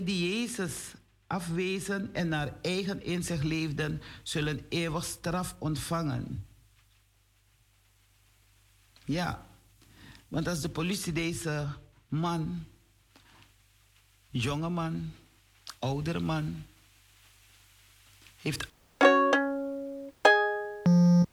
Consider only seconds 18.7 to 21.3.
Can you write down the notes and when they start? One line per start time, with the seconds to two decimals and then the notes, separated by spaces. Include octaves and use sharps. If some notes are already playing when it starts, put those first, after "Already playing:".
19.01 C#4 F#4 C#5
19.33 C#4
20.25 G#4 D#5 G#5
20.86 F3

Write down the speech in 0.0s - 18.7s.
die Jezus afwezen en naar eigen inzicht leefden, zullen eeuwig straf ontvangen. Ja, want als de politie deze man, jonge man, oudere man, heeft